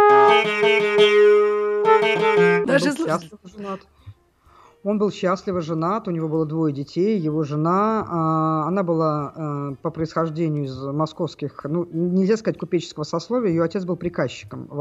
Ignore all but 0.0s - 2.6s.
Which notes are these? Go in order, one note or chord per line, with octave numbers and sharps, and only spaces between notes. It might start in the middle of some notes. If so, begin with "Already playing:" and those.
Already playing: G#4
C3
A3
G#3
A3
G#3
G#3
G#3 A4
A3
F3
G#3 A4
F3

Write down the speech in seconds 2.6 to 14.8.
он Даже был счастливо женат. Он был счастливо женат, у него было двое детей. Его жена, а, она была а, по происхождению из московских, ну, нельзя сказать купеческого сословия, ее отец был приказчиком в